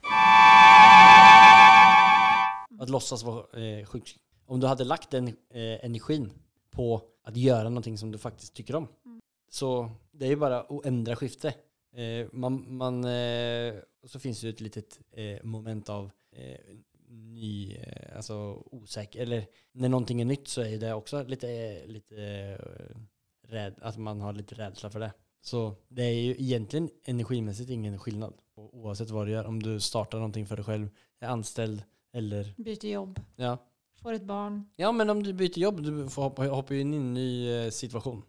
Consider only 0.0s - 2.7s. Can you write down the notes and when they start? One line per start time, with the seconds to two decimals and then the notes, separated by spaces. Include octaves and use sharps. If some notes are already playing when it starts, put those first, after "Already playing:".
0.11 G5 A5 B5 C#6 D6